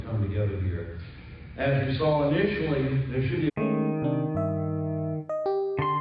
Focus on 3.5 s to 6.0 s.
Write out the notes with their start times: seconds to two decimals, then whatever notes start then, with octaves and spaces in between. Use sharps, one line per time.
3.57 D#3 G#3 A3 C#4
4.02 C3 D4
4.35 G2 E5
5.29 D#5
5.46 G4
5.79 D3 C6